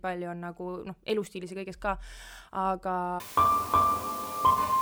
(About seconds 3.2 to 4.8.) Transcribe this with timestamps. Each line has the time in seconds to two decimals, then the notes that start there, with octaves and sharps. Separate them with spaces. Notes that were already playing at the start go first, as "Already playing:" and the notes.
3.37 D6
3.74 D6
4.45 C6